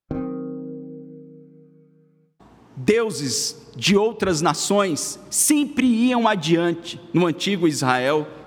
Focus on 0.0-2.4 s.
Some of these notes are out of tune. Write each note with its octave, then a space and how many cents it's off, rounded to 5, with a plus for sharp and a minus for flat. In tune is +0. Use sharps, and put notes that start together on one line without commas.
D#3 +0 F#3 +0 C4 +0